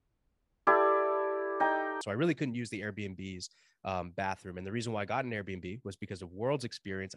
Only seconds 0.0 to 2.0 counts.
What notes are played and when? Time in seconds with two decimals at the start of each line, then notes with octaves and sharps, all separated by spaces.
0.67 E4 G4 A4 D5
1.60 D#4 G5